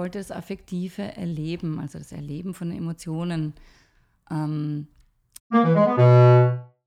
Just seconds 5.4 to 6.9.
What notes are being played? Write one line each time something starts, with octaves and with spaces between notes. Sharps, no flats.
A#3
E3
G#3
B3
B2